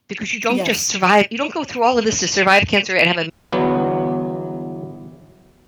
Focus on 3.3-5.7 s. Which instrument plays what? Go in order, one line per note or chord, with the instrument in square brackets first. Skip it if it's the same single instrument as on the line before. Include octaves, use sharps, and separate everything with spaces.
[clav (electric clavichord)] G1 E2 F#3 B3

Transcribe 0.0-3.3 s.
Because you don't yes. just survive, you don't go through all of this to survive cancer and have a